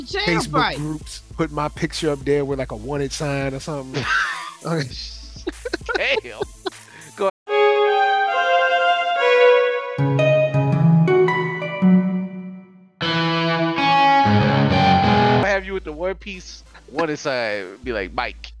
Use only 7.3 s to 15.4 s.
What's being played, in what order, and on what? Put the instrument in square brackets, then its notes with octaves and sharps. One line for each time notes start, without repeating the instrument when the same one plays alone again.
[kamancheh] G#4 C#5
G5
C5 F5
F5
B4 C#5
[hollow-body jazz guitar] C#3
D#5
C#3
E3
F#4
B5
D5
F#3
[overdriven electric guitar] E3
C#4
G#2
C#2
F#2 G5
B2 G#3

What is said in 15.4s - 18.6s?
have you with the one piece, one inside, be like Mike.